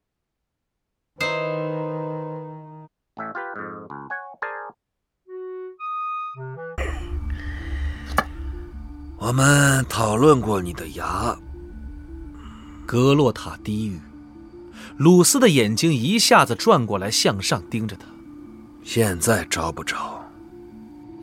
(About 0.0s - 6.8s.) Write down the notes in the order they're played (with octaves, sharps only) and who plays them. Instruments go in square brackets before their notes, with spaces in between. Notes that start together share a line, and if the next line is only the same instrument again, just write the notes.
[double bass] D#3 [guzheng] D#4 E4 [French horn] B4 [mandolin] C5
[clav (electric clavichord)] A1 A2 E5
F4 G4 B4
F2 G#2
C#2
C#5 F#5 G#5
G#4 A#4 C5 D5 G#5 A5
[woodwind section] F#4
D#6
C3
E3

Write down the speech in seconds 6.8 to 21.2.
我们讨论过你的牙，格洛塔低语。鲁斯的眼睛一下子转过来，向上盯着他。现在招不招？